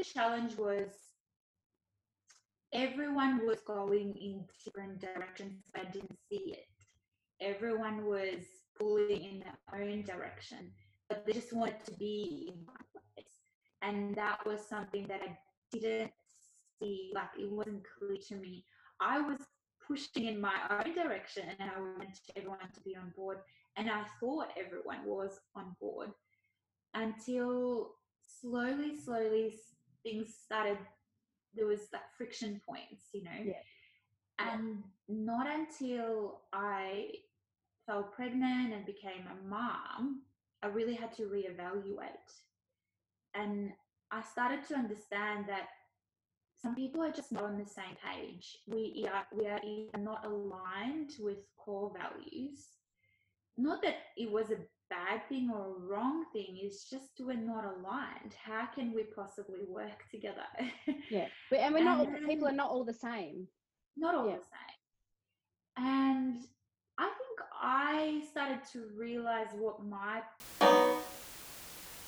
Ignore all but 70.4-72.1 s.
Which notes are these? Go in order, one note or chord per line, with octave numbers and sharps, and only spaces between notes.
F#3 B3 D#4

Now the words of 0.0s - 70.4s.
the challenge was everyone was going in different directions. I didn't see it. Everyone was pulling in their own direction, but they just wanted to be in one place. And that was something that I didn't see, like it wasn't clear to me. I was pushing in my own direction and I wanted everyone to be on board. And I thought everyone was on board until slowly, slowly things started. There was like friction points, you know. Yeah. And not until I fell pregnant and became a mom, I really had to reevaluate. And I started to understand that some people are just not on the same page. We are we are not aligned with core values. Not that it was a bad thing or a wrong thing, it's just we're not aligned. How can we possibly work together? Yeah. But, and we're not, And- people are not all the same. not all Yeah. the same. And I think I started to realize what my